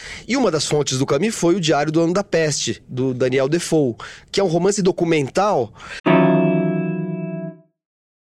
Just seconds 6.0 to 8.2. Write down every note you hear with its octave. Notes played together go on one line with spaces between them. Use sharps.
D#3 E3 F#3 C#4 E4 F4